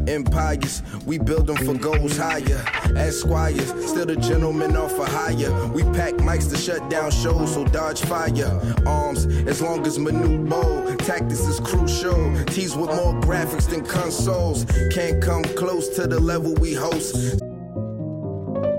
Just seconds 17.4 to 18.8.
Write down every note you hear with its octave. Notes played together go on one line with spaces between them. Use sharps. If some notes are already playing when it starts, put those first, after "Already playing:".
Already playing: B1 D#5
F3
A2
D#3
G2
G#1
C#5
D5